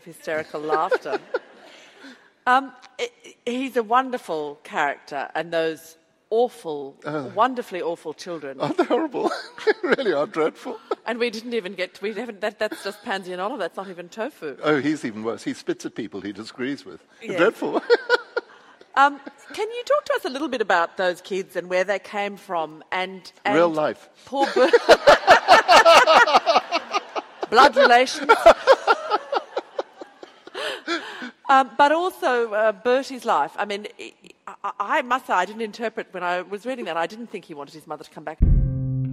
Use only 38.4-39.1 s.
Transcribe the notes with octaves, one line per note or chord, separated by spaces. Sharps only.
C3